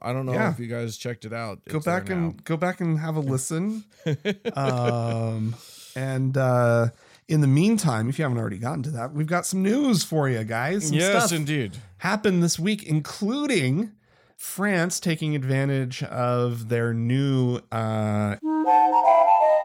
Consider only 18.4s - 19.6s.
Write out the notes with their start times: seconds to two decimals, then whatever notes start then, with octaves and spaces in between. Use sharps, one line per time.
18.41 D#4
18.66 C5 F#5 A5 G6
18.91 A#5
19.04 E5 F5 G5 B5
19.26 A5
19.41 D#5